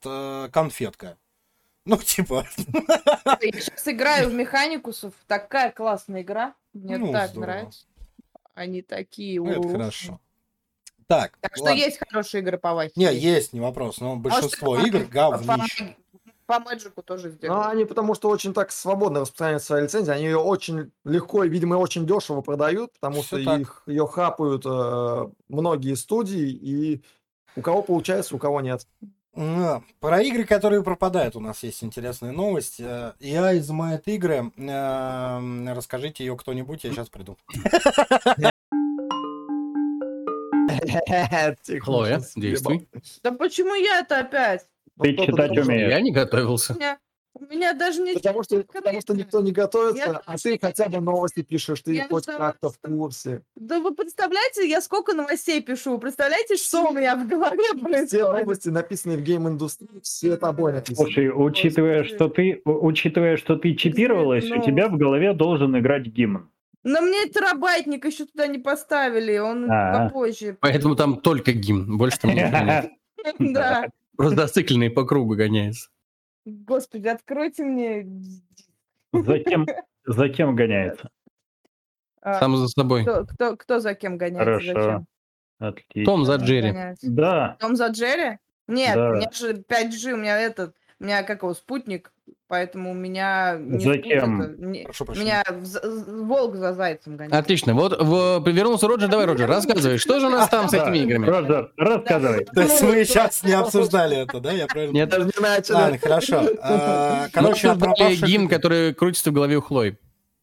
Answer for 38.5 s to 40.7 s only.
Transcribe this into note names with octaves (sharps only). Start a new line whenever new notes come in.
D4
C5
C6
A4
D4
D4
C5
A4
D4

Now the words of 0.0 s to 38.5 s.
э, конфетка. Ну, типа, Я сейчас играю в Механикусов. Такая классная игра. Мне Ну, так здорово. нравится. Они такие. ну, это хорошо. Так, Так что ладно. есть хорошие игры по Вахе. Не, есть, не вопрос, но большинство Может, игр говнище. По Мэджику тоже Ну, сделали. они потому что очень так свободно распространяют свои лицензии, они ее очень легко и, видимо, очень дешево продают, потому Всё что так. их, ее хапают э, многие студии, и у кого получается, у кого нет. Да, Про игры, которые пропадают, у нас есть интересная новость. Э, Я изымает игры. Э, Расскажите ее кто-нибудь, я сейчас приду.